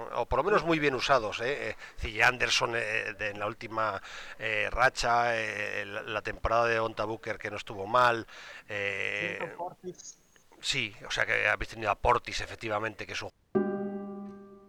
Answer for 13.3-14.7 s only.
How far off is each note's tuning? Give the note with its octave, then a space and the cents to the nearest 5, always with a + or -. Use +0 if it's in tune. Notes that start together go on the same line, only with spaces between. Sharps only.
G#3 -45 G4 +0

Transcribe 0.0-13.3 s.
o por lo menos muy bien usados. Eh. Anderson en la última racha, la, temporada de Onta Booker que no estuvo mal. Sí, o sea que habéis tenido a Portis, efectivamente, que es un